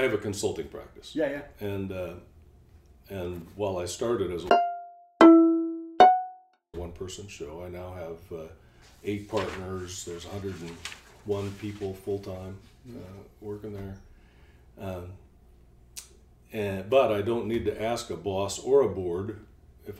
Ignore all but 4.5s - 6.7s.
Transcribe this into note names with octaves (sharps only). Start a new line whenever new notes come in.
F5
E4
F#5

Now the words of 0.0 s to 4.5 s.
have a consulting practice. Yeah, yeah. And uh, and while I started as a